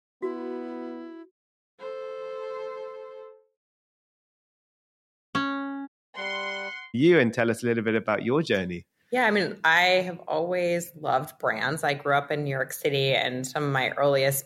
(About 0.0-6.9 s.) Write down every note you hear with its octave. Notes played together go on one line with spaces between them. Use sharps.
B3 E4 F#4
A4 C5
C#4
G3 F#5 C6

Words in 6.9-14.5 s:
you and tell us a little bit about your journey. Yeah, I mean, I have always loved brands. I grew up in New York City, and some of my earliest